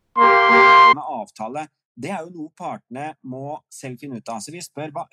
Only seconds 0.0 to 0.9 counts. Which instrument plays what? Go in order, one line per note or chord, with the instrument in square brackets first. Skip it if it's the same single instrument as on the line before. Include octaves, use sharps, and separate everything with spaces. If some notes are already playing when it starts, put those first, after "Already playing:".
[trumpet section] A#3 G4 C6
A#3 G4